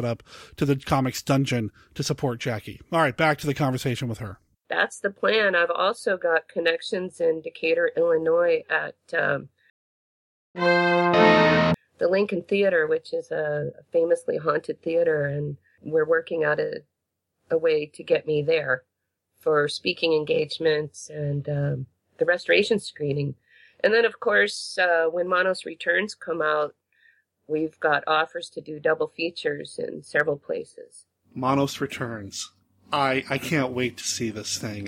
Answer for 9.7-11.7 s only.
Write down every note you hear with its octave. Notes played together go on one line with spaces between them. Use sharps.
F3 C5
E2 A3 D#4 A4 D#5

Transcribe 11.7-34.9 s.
the Lincoln Theater, which is a famously haunted theater, and we're working out a, a way to get me there for speaking engagements and um, the restoration screening. And then, of course, uh, when Manos Returns come out, we've got offers to do double features in several places. Manos Returns. I, I can't wait to see this thing.